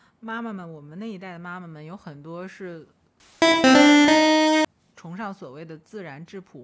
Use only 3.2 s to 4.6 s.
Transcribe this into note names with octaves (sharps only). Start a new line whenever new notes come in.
E4
C4
D4
D#4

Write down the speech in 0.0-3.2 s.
妈妈们，我们那一代的妈妈们有很多是